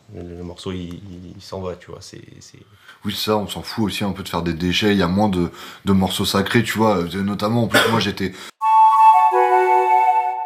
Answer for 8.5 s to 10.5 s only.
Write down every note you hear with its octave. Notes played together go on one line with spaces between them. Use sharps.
A5 C#6
B5
A5 C#6
F#5 A5
F#4 B4 G#5 B5
F#5 A5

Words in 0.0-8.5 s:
le morceau il, il- s'en va, tu vois. C'est, c'est- Oui, ça, on s'en fout aussi un peu de faire des déchets. Il y a moins de, de morceaux sacrés, tu vois. Euh, Notamment, en plus, moi, j'étais